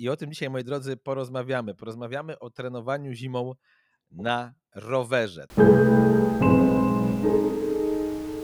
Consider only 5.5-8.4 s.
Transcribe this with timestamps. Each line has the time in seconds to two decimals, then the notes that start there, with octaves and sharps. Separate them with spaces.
5.57 C2 A3 G#4 A4 B4 G6
6.40 B1 G#3 C4 B4 C6 E7
7.23 D#4 G#4 A4